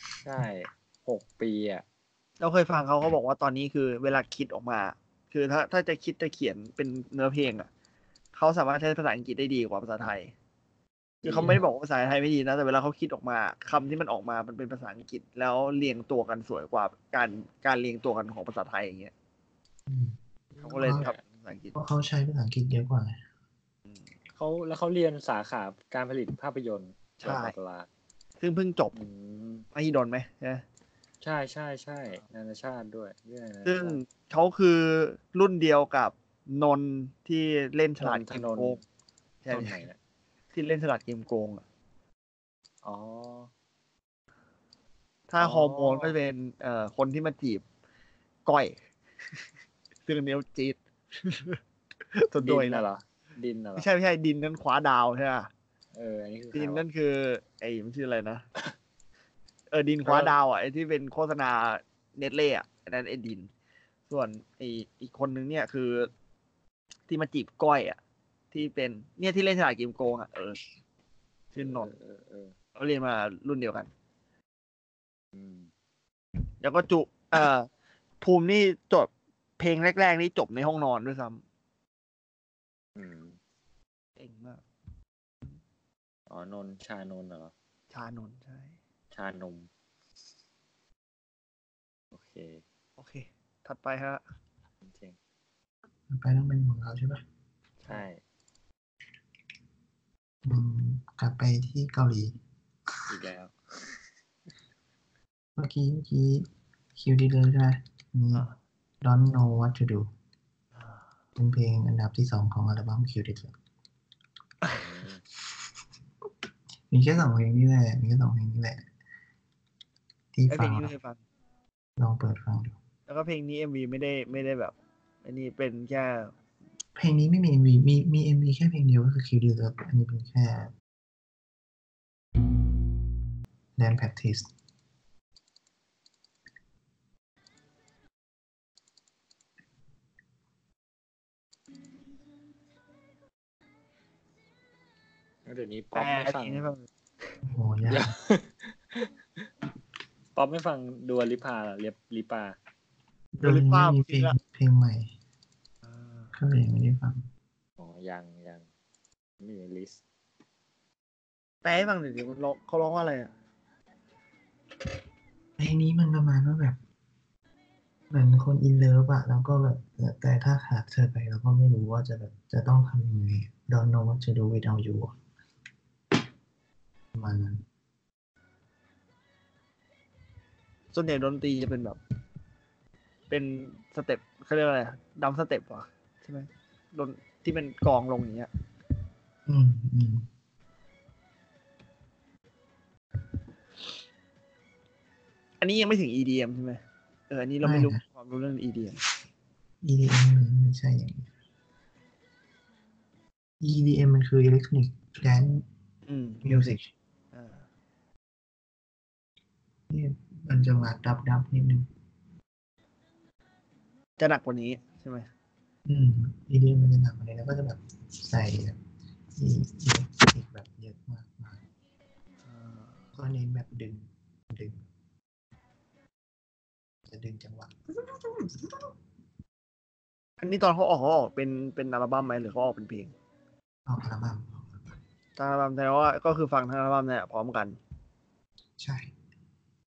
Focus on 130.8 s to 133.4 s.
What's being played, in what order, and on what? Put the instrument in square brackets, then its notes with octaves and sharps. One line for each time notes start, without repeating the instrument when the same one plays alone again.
[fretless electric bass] A#1 A#2 B3